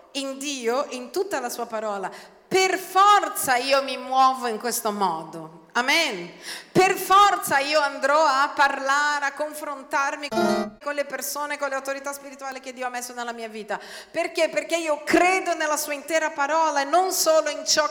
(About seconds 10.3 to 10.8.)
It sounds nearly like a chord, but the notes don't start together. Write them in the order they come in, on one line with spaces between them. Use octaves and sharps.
A3 F4 G#3 D#4 G4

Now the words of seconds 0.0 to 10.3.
in Dio, in tutta la sua parola, per forza io mi muovo in questo modo. Amen. Per forza io andrò a parlare, a confrontarmi